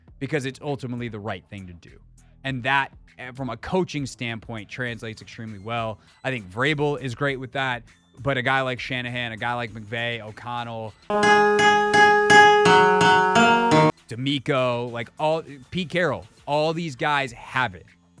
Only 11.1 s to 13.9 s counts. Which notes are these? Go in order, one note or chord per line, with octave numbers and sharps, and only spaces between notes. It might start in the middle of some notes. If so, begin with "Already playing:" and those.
Already playing: G#3
G#4
G#4
G#4
G#4
F#3
F#3
A#3
D#3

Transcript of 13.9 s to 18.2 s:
DeMeco, like all Pete Carroll, all these guys have it